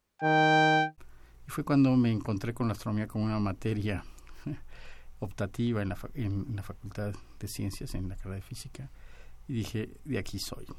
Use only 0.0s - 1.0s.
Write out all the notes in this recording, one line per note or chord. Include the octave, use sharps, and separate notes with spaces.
D#3 G5